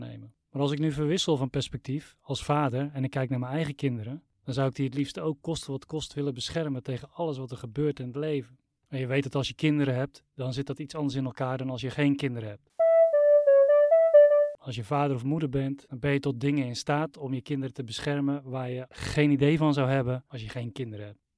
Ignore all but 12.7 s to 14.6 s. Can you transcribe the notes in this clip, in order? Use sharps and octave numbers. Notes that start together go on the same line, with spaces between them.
E5
D5
C#5
D5
E5
D5
D5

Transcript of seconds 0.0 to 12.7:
nemen. Maar als ik nu verwissel van perspectief als vader en ik kijk naar mijn eigen kinderen, dan zou ik die het liefst ook kosten wat kost willen beschermen tegen alles wat er gebeurt in het leven. En je weet dat als je kinderen hebt, dan zit dat iets anders in elkaar dan als je geen kinderen hebt.